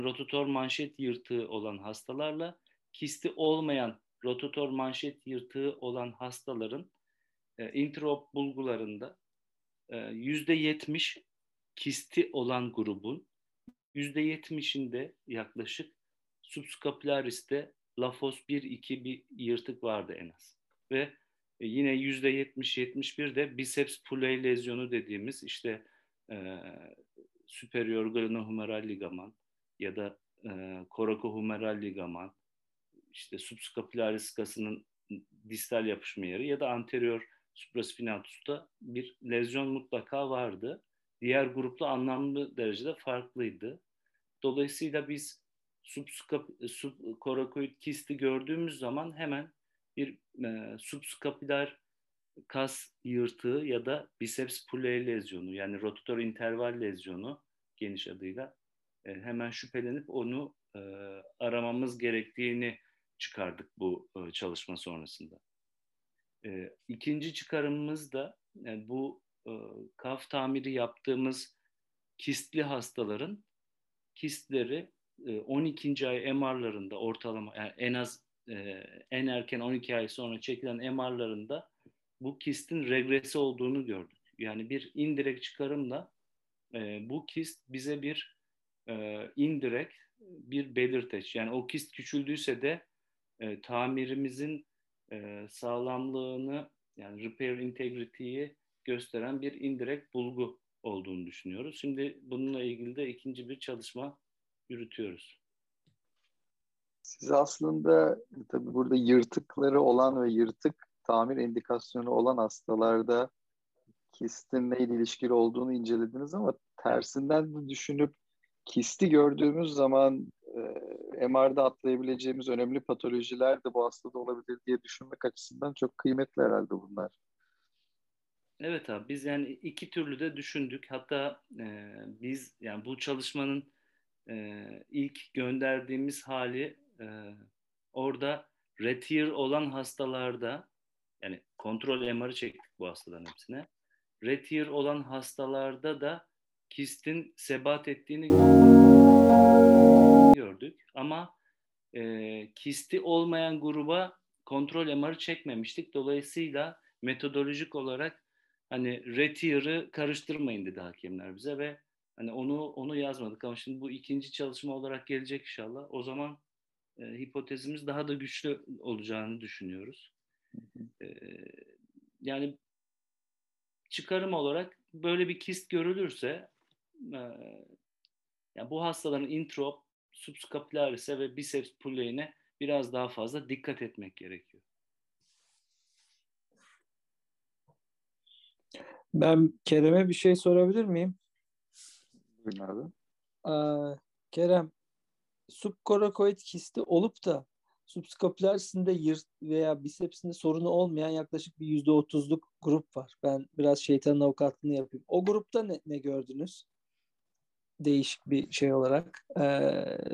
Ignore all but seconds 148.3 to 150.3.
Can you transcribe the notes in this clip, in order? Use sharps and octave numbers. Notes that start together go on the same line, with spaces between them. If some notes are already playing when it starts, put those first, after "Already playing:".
Already playing: F#2 D#3
A#3
A#3
C#4
C#4
A#3
A#3
D#3
C#4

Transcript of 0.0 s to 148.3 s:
rotator manşet yırtığı olan hastalarla kisti olmayan rotator manşet yırtığı olan hastaların e, intraop bulgularında yüzde yetmiş kisti olan grubun yüzde yetmişinde yaklaşık subscapularis'te lafos 1-2 bir yırtık vardı en az. Ve e, yine yüzde yetmiş yetmiş bir de biceps pulley lezyonu dediğimiz işte e, superior glenohumeral ligaman ya da e, coracohumeral ligaman işte subscapularis kasının distal yapışma yeri ya da anterior supraspinatusta bir lezyon mutlaka vardı. Diğer grupla anlamlı derecede farklıydı. Dolayısıyla biz subkorakoid kisti gördüğümüz zaman hemen bir e, subskapüler kas yırtığı ya da biceps pulley lezyonu yani rotator interval lezyonu geniş adıyla e, hemen şüphelenip onu e, aramamız gerektiğini çıkardık bu e, çalışma sonrasında. E, ikinci çıkarımımız da e, bu e, kaf tamiri yaptığımız kistli hastaların kistleri e, 12. ay MR'larında ortalama yani en az e, en erken 12 ay sonra çekilen MR'larında bu kistin regresi olduğunu gördük. Yani bir indirekt çıkarımla e, bu kist bize bir e, indirekt bir belirteç. Yani o kist küçüldüyse de e, tamirimizin e, sağlamlığını yani repair integrity'yi gösteren bir indirekt bulgu olduğunu düşünüyoruz. Şimdi bununla ilgili de ikinci bir çalışma yürütüyoruz. Siz aslında tabii burada yırtıkları olan ve yırtık tamir indikasyonu olan hastalarda kistin neyle ilişkili olduğunu incelediniz ama tersinden düşünüp kisti gördüğümüz zaman e, MR'da atlayabileceğimiz önemli patolojiler de bu hastada olabilir diye düşünmek açısından çok kıymetli herhalde bunlar. Evet abi biz yani iki türlü de düşündük. Hatta e, biz yani bu çalışmanın e, ilk gönderdiğimiz hali e, orada retire olan hastalarda yani kontrol MR'ı çektik bu hastaların hepsine. Retire olan hastalarda da kistin sebat ettiğini